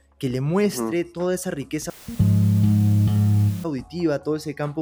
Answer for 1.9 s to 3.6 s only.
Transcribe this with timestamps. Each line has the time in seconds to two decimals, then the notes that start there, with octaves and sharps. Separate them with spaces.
2.08 A#3
2.19 G#2 F3 G#3
2.63 G#2
3.07 G#2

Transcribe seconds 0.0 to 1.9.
que le muestre toda esa riqueza